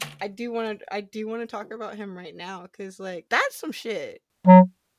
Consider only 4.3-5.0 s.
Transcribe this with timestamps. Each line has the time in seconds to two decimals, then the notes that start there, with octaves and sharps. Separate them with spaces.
4.47 F#3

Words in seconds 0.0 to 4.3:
I do want to I do want to talk about him right now because like that's some shit.